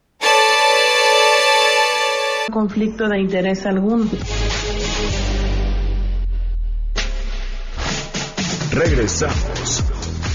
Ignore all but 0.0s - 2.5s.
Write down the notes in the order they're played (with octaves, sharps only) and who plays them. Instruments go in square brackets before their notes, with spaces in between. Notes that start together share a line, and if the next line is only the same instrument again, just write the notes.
[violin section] A4 B4 C#5 D5 A5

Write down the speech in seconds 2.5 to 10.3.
conflicto de interés alguno. Regresamos